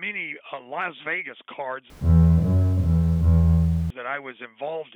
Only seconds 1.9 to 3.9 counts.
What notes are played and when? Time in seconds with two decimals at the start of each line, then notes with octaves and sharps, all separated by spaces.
2.02 E2
2.41 F#2
2.80 E2
3.20 E2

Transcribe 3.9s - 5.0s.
that I was involved